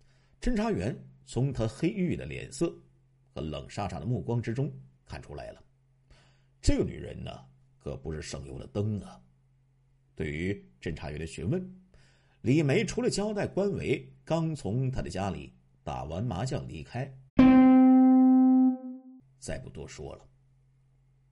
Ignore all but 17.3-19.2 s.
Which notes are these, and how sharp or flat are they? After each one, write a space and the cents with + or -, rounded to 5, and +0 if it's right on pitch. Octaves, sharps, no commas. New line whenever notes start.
C4 -20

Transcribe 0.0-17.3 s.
侦查员。从他黑郁的脸色和冷沙沙的目光之中看出来了，这个女人呢可不是省油的灯啊。对于侦查员的询问，李梅除了交代关伟刚从他的家里打完麻将离开，